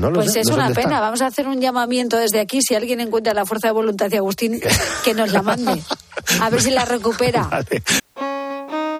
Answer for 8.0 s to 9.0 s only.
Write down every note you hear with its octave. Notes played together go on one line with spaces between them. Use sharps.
C#4
D#4